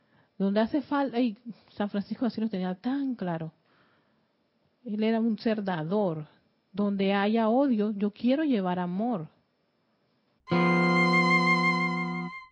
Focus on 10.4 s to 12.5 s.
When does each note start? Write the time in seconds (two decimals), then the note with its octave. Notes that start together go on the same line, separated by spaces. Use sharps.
10.52 F3 B3 C6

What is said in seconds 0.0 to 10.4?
Donde hace falta, y San Francisco así lo tenía tan claro. Él era un ser dador. Donde haya odio, yo quiero llevar amor.